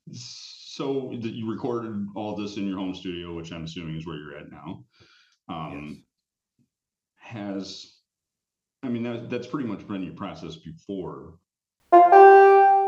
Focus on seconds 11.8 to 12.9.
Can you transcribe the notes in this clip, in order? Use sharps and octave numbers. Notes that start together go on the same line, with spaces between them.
F4
G4